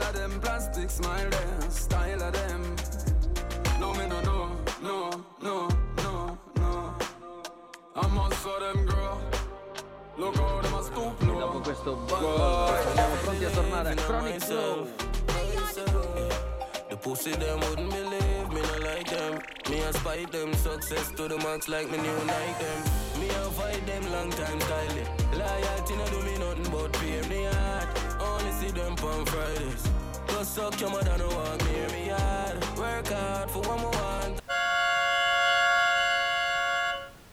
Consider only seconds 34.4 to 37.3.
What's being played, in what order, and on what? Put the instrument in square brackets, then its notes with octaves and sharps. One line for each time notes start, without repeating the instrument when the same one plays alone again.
[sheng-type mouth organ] C#5 F5 F#6